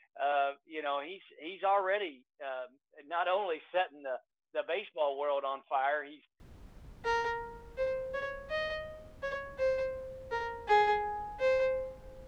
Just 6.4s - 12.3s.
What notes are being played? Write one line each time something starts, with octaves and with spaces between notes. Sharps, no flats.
A#4
C5
C#5
D#5
C#5
C5
A#4
G#4
C5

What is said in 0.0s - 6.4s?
uh, you know, he's, he's already uh, not only setting the, the baseball world on fire, he's,